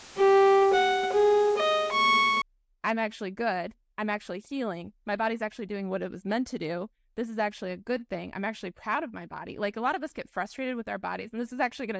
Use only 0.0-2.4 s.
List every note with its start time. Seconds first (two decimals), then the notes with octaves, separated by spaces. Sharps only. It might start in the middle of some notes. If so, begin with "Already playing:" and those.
0.17 G4
0.73 F#5
1.13 G#4
1.57 D#5
1.92 C#6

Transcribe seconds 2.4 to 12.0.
I'm actually good, I'm actually healing, my body's actually doing what it was meant to do, this is actually a good thing. I'm actually proud of my body. Like a lot of us get frustrated with our bodies, and this is actually going